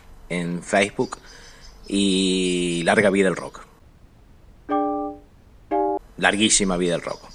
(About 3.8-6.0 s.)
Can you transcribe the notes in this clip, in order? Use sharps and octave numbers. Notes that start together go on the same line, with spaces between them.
D4 G#4 D5 G5 D6
D#4 G4 D5 F5 G#5